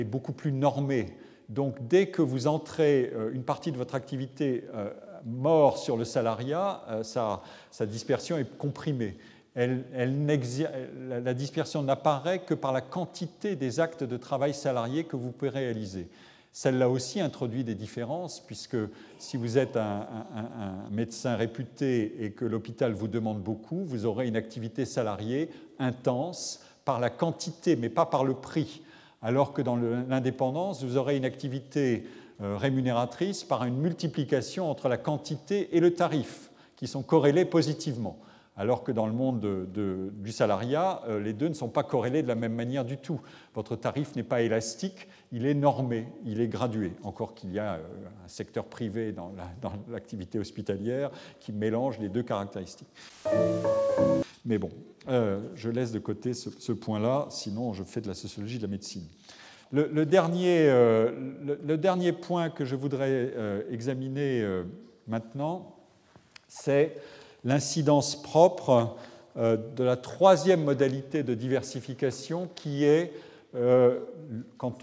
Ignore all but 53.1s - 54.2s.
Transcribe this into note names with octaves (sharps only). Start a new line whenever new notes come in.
D#5
A2 F3 A3 D5
C#5
C5
E2 C3 E3 G#3 C#5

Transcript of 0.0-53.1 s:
beaucoup plus normée. Donc, dès que vous entrez euh, une partie de votre activité euh, mort sur le salariat, sa, dispersion est comprimée. la dispersion n'apparaît que par la quantité des actes de travail salariés que vous pouvez réaliser. Celle-là aussi introduit des différences, puisque si vous êtes un, médecin réputé et que l'hôpital vous demande beaucoup, vous aurez une activité salariée intense par la quantité, mais pas par le prix. Alors que dans l'indépendance, vous aurez une activité euh, rémunératrice par une multiplication entre la quantité et le tarif, qui sont corrélés positivement alors que dans le monde du salariat, euh, les deux ne sont pas corrélés de la même manière du tout. Votre tarif n'est pas élastique, il est normé, il est gradué, encore qu'il y a euh, un secteur privé dans l'activité hospitalière qui mélange les deux caractéristiques.